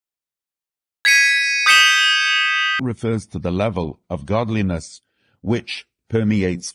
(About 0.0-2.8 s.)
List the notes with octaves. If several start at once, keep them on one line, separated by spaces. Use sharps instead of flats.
G#6 B6 C#7 D#7
D#6 G6 B6 C#7 E7 G7